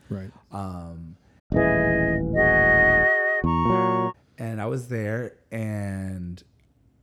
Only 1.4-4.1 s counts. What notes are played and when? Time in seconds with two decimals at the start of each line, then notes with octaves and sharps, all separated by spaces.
1.52 D#1 A1 E3 G#4 D#5
2.34 F#4 G#4 D#5
3.44 E2 A#5 C#6
3.65 A#2 F#3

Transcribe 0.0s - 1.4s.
right. um,